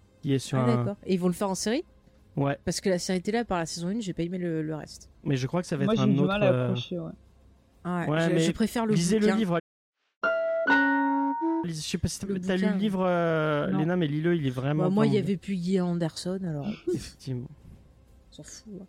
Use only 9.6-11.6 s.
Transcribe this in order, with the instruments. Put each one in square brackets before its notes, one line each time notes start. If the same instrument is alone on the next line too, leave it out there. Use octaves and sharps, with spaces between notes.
[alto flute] E5 [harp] F6
[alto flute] C#4 [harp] A#5 F#6
[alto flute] E4